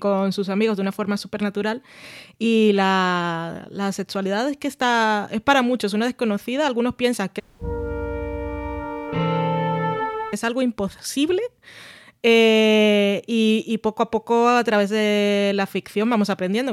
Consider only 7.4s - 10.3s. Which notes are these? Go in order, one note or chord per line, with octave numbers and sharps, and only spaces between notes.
D#1 B1 F2 D4 A#4
B2 E3 C4 A4 C5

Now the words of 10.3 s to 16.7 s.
es algo imposible eh, y, poco a poco, a través de la ficción, vamos aprendiendo.